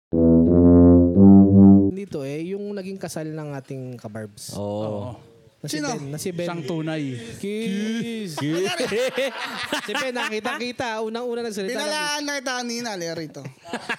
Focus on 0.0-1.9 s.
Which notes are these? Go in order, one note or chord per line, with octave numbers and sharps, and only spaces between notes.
E2
F2
G2
G2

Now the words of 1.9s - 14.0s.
dito, eh, yung naging kasal ng ating kabarbs. Oo. Na si Ben. Na si Ben. Isang tunay. Kiss. si Ben, nakita-kita. Unang-una nagsalita. Pinalaan na kita kanina, Lerito.